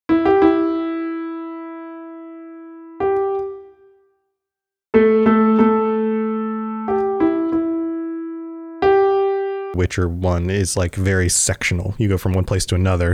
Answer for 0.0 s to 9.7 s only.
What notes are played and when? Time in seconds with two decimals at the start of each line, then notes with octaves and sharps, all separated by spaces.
0.09 E4
0.25 G4
0.42 E4
3.00 G4
4.94 A3 A4
5.26 A3 A4
5.59 A3 A4
6.88 G4
7.20 E4
7.52 E4
8.82 G4